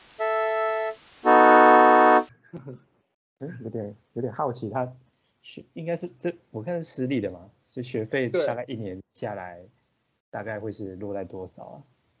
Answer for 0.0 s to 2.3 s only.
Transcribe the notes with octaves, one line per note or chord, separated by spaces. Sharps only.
A4 E5
B3 D#4 F#4 A4